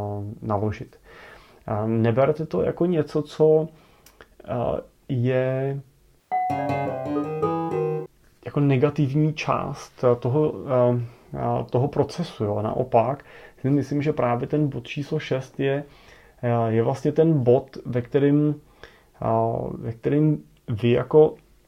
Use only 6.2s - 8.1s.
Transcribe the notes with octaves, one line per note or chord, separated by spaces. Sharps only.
F#5
C#3
D5
C#3
C3 C5
D3
A4
D#3
E3 A4
D#3 F#4